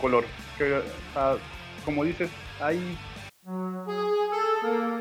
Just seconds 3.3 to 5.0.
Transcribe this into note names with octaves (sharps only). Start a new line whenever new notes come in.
F#3
G#4
A4
A#3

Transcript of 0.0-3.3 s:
color. como dices, hay,